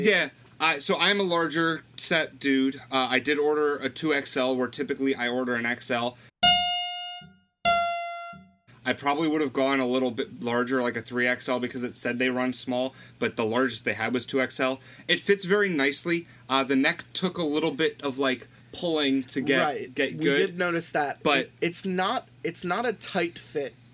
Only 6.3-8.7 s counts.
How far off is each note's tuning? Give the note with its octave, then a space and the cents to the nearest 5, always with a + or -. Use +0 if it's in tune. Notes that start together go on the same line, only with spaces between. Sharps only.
F5 +35
F5 -25